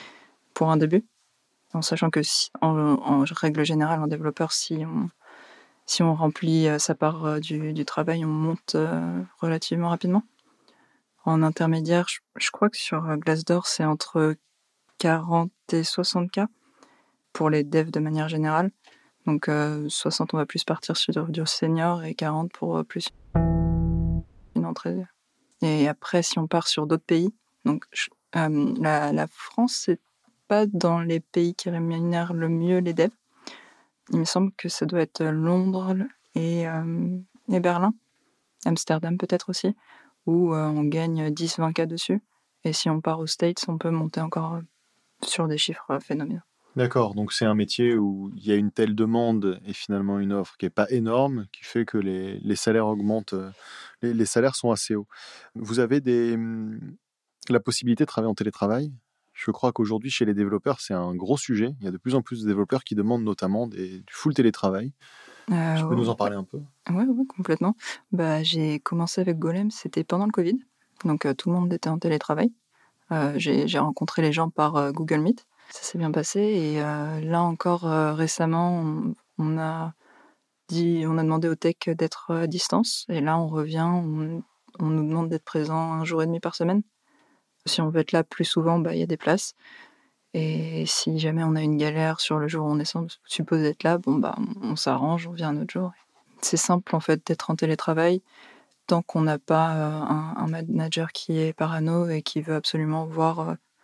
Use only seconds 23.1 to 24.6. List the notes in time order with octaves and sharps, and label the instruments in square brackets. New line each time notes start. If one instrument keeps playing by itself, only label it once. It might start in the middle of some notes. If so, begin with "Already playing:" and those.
[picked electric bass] D1 E3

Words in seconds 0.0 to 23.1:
pour un début. En sachant que, si- en, règle générale, en développeur, si on, si on remplit euh, sa part euh, du, travail, on monte euh, relativement rapidement. En intermédiaire, je, crois que sur euh, Glassdoor, c'est entre 40 et 60K pour les devs de manière générale. Donc euh, 60, on va plus partir sur du senior et 40 pour euh, plus